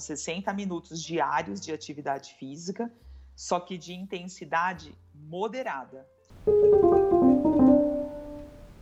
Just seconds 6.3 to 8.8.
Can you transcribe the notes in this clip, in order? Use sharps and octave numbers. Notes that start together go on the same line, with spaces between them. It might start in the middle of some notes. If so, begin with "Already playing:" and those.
G#4
G#4
G4
F4
G4
F4
C4
D4
D#4
D4
C4
D4